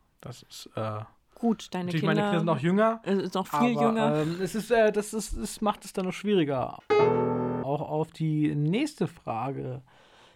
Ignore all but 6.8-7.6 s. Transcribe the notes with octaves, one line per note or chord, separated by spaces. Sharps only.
G#4
E1 B2 A4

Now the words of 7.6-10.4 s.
Auch auf die nächste Frage